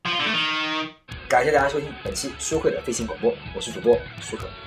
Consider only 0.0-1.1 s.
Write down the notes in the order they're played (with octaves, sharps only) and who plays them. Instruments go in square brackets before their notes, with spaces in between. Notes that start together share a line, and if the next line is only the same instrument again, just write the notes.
[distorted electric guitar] F3
F4
D3
A3
D#3